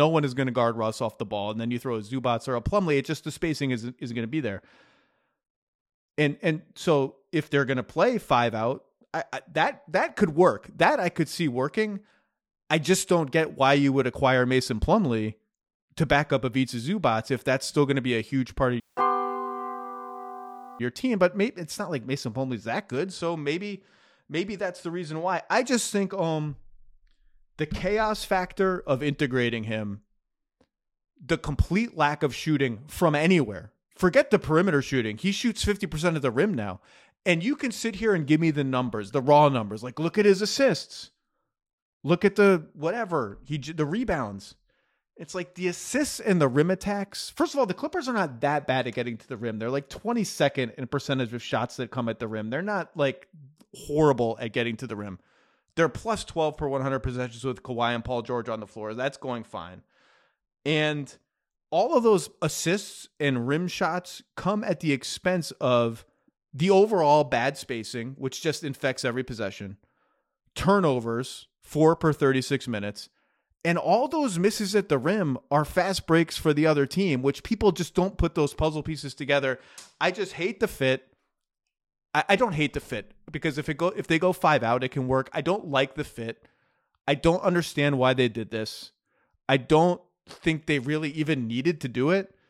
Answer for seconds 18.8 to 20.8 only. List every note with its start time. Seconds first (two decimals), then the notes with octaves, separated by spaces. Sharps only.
18.97 B3 G4 C6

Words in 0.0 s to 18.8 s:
no one is going to guard Russ off the ball and then you throw a Zubac or a Plumlee, it just the spacing is is going to be there. And and so if they're going to play five out, I, I, that that could work. That I could see working. I just don't get why you would acquire Mason Plumlee to back up Ivica Zubac if that's still going to be a huge part of